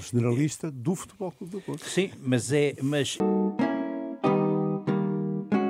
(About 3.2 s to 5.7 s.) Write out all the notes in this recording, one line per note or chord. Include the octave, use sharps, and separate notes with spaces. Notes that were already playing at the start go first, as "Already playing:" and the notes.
Already playing: G3 A#3 D#4 F#4 A4
A#3 C#4 E4
D#3 G3 B3 D#4 G4
D#3 G3 A#3
G#3 C#4 F#4